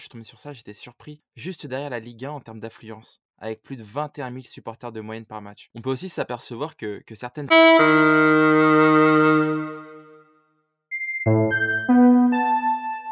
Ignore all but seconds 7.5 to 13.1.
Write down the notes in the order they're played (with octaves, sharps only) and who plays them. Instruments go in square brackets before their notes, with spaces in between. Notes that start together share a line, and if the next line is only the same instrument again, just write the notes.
[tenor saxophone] E4
D#3
[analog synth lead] C7
A2
G6
B3
A5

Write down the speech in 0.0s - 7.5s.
je suis tombé sur ça, j'étais surpris, juste derrière la Ligue 1 en termes d'affluence, avec plus de 21 000 supporters de moyenne par match. On peut aussi s'apercevoir que, que certaines